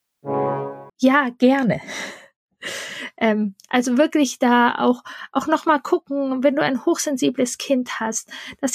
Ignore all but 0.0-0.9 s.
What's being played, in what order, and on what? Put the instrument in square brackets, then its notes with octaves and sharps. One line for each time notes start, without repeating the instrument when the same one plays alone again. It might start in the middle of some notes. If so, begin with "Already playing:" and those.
[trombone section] A2 G#3 C#4 F#4 B4 [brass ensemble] C#3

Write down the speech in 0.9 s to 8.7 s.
Ja, gerne. Ähm, also wirklich da auch, auch nochmal gucken, wenn du ein hochsensibles Kind hast, dass